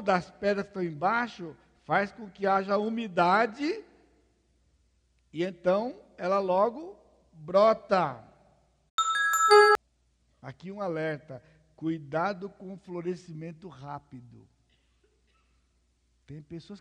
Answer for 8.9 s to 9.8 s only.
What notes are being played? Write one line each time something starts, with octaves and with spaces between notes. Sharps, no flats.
E6
G#6
E6
G#4 G#6